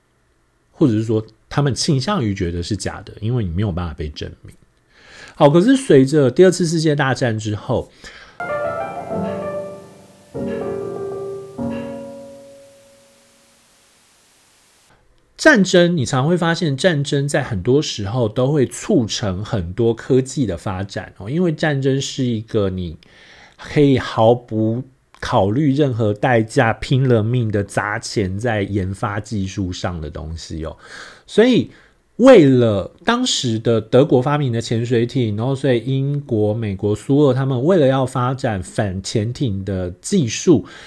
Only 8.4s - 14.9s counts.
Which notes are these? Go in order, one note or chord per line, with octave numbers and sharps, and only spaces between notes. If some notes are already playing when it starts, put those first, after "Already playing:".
Already playing: F5
D5
E5
G5
F5
G2 F3 A3 E5
D5
D5
C#3 G3 A#3 A#4
A4
G4
F4
G4
G4
G4
C#3 A#3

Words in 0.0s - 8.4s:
或者是说。他们倾向于觉得是假的，因为你没有办法被证明。好，可是随着第二次世界大战之后，